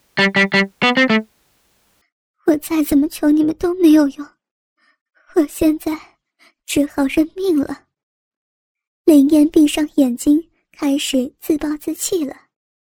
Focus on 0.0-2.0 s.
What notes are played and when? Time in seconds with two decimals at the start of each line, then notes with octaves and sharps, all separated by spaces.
0.19 G3
0.36 G3
0.54 G3
0.83 B3
0.97 C4
1.10 A3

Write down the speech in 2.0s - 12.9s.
我再怎么求你们都没有用。我现在只好认命了。林燕闭上眼睛，开始自暴自弃了。